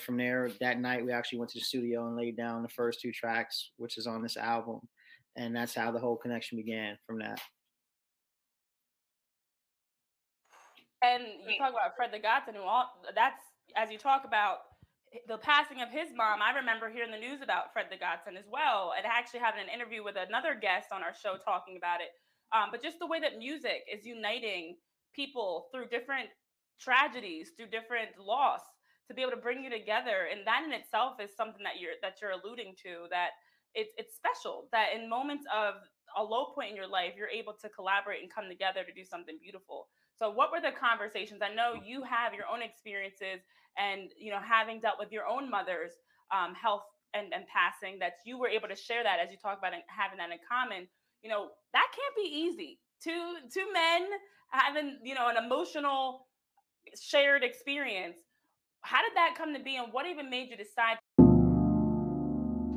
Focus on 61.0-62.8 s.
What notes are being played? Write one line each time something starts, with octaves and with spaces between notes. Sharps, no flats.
D2 B2 F3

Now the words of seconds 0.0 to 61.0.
from there, that night we actually went to the studio and laid down the first two tracks, which is on this album, and that's how the whole connection began from that. And you talk about Fred the Godson, who all that's as you talk about the passing of his mom. I remember hearing the news about Fred the Godson as well, and actually having an interview with another guest on our show talking about it. Um, but just the way that music is uniting people through different tragedies, through different loss, to be able to bring you together, and that in itself is something that you're that you're alluding to. That it's it's special that in moments of a low point in your life, you're able to collaborate and come together to do something beautiful. So what were the conversations? I know you have your own experiences and you know having dealt with your own mother's um, health and, and passing that you were able to share that as you talk about having that in common. You know, that can't be easy two two men having you know an emotional shared experience how did that come to be and what even made you decide